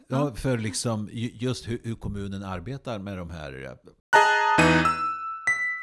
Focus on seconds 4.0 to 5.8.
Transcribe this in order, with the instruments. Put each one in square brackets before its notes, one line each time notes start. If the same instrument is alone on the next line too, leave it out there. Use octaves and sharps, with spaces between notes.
[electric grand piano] G#4 D#5 A5 A#5 F#6
E2 E3 D#4 D#7
E6
B6